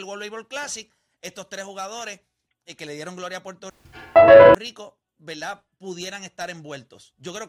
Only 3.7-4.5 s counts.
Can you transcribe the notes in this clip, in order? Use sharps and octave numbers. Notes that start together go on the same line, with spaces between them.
E5
C#5
B4